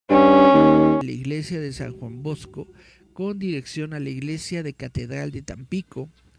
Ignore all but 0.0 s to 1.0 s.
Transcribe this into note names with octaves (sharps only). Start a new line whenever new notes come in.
G2 C#4
D#2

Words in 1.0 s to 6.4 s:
la iglesia de San Juan Bosco con dirección a la iglesia de Catedral de Tampico,